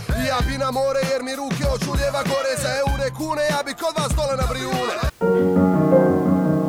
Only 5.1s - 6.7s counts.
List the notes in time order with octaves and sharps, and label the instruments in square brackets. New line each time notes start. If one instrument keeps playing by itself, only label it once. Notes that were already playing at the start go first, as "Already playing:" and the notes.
[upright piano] F#3 A#4
F#2
F#2
D#3
F#3 C5
F#2
F#2
D#3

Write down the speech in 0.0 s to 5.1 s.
I ja bi na more jer mi ruke oču lijeva gore. Za eure kune, ja bi kod vas dole na brijune.